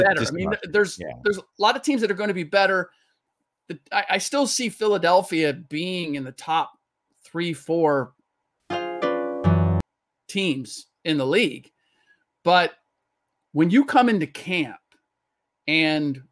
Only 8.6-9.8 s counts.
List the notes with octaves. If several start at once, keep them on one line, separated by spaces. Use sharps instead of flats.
F4 G#4 C5 F5
C#4 F4 B4 D5
F#2 E3